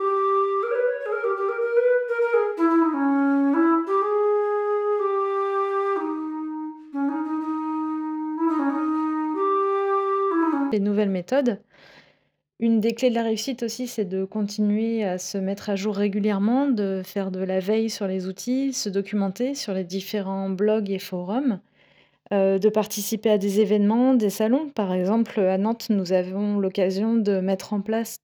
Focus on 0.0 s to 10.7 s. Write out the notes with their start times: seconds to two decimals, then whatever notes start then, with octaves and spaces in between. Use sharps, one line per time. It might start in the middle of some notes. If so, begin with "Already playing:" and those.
Already playing: G4
0.63 A#4
0.71 C#5
0.75 B4
0.87 C#5
1.00 C#5
1.05 G#4
1.12 A#4
1.24 G4
1.36 G4
1.48 A#4
1.61 A#4
1.77 B4
2.08 A#4
2.21 A#4
2.33 G#4
2.57 E4
2.69 E4
2.81 D#4
2.93 C#4
3.53 E4
3.86 G4
4.01 G#4
4.99 G4
5.96 D#4
6.92 C#4
7.08 D#4
7.24 D#4
7.41 D#4
8.37 E4
8.48 D#4
8.59 C#4
8.69 D#4
9.35 G4
10.31 E4
10.42 D#4
10.52 C#4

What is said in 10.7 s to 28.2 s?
les nouvelles méthodes. Une des clés de la réussite aussi, c'est de continuer à se mettre à jour régulièrement, de faire de la veille sur les outils, se documenter sur les différents blogs et forums, heu, de participer à des événements, des salons. Par exemple, à Nantes, nous avons l'occasion de mettre en place,